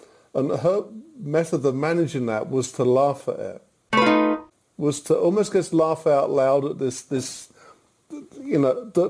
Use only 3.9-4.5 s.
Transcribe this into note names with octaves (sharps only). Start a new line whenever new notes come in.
A3 D#4 F4 B4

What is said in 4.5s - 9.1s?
was to almost just laugh out loud at this this you know